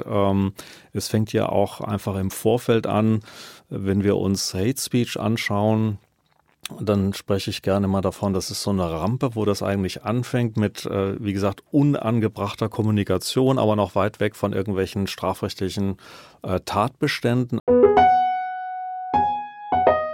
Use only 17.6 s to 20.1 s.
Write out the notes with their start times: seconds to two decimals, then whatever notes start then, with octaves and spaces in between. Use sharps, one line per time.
17.68 B3
17.83 G#4
17.97 F#5
19.14 G#5
19.72 F#5
19.87 D#5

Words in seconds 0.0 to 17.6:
Ähm, es fängt ja auch einfach im Vorfeld an, wenn wir uns Hate Speech anschauen, dann spreche ich gerne mal davon, das ist so eine Rampe, wo das eigentlich anfängt mit, äh, wie gesagt, unangebrachter Kommunikation, aber noch weit weg von irgendwelchen strafrechtlichen äh, Tatbeständen.